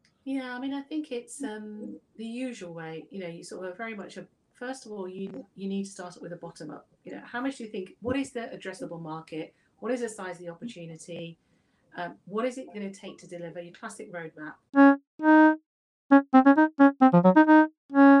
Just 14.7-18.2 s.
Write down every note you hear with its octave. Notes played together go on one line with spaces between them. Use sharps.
C#4
D#4
C#4
C4
C#4
D#4
C#4
C4
F3
F#3
D#4
D#4
C#4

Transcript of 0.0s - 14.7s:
Yeah, I mean, I think it's um, the usual way. You know, you sort of very much a first of all, you you need to start with a bottom up. You know, how much do you think? What is the addressable market? What is the size of the opportunity? Um, what is it going to take to deliver your classic roadmap?